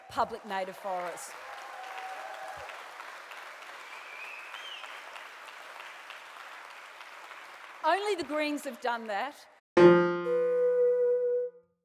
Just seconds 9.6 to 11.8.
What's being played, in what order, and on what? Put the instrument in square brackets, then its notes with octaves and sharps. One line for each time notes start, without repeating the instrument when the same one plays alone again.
[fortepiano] F3
[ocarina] B4